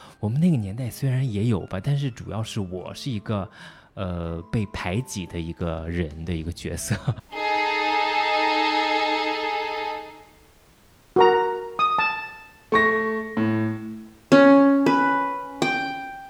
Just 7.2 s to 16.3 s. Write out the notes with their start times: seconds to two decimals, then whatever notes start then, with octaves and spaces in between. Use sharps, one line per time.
7.33 D#4 G#4 A4
11.16 F#4 A#4 A#5
11.79 D#6
11.98 A5
12.72 A3 C#6 A#6
13.37 A2
14.32 C#4
14.86 B4
15.62 G5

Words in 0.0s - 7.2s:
我们那个年代虽然也有吧，但是主要是我是一个。呃，被排挤的一个人的一个角色，